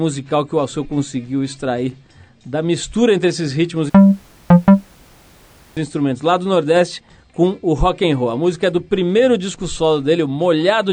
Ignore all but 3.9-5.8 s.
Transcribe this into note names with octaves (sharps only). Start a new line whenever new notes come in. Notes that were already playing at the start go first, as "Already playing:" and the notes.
G3
F3
G3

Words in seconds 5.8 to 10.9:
e instrumentos lá do Nordeste com o rock and roll. A música é do primeiro disco solo dele, o Molhado